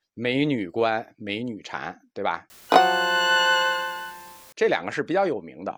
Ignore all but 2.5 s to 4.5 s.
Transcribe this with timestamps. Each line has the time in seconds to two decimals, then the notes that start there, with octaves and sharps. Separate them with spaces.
2.72 F3 F#3 C5 F#5 A5 F#6